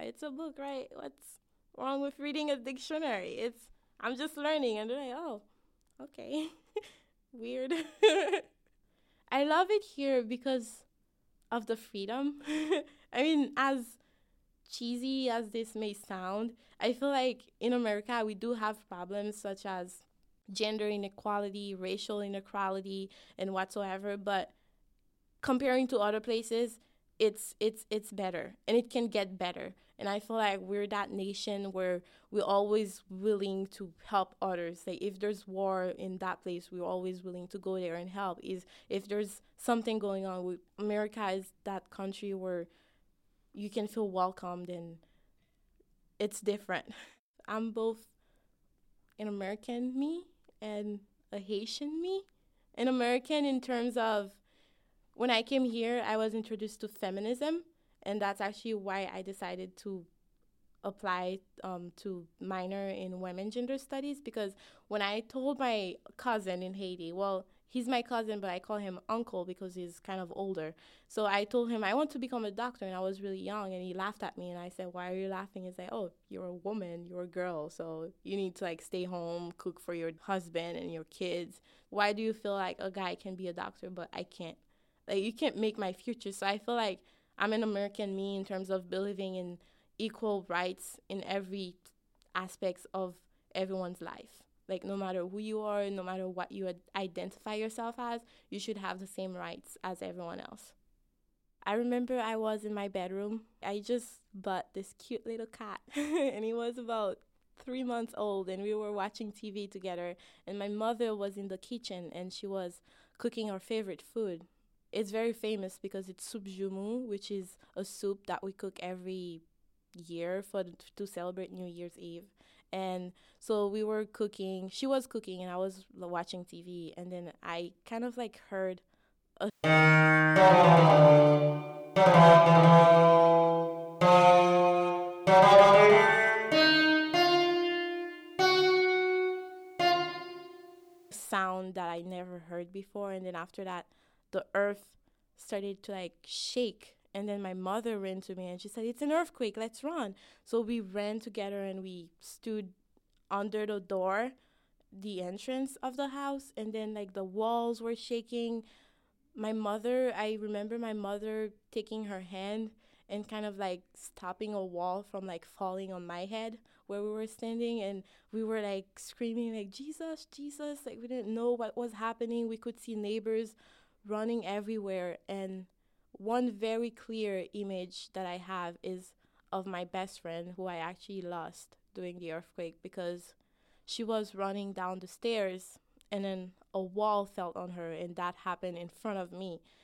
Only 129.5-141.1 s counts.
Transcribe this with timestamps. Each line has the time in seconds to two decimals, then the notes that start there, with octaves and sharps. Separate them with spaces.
129.64 D#3
130.36 F#3
130.50 F3
130.63 E3
130.77 D#3
130.90 D3
131.96 F#3
132.06 F3
132.14 E3
132.46 E3
132.55 D#3
132.63 E3
134.01 F3
135.27 F#3
135.42 G3
135.59 G3
135.73 G#3
135.90 A3
136.52 D#4
137.14 F4
138.39 F#4
139.79 F4